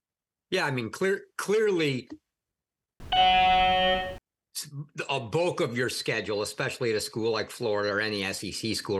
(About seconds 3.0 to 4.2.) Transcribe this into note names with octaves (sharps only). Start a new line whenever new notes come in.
C#5 F#5